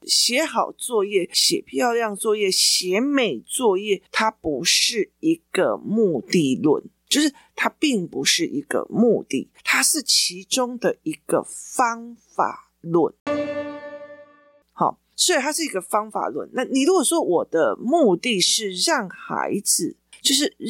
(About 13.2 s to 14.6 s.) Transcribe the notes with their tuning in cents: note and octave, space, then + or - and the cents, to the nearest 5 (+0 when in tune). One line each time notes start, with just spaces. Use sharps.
D4 +0 D5 -35